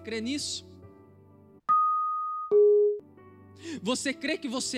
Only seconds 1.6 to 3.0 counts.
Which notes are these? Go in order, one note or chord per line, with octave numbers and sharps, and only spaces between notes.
D#6
G#4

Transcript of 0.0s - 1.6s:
crê nisso?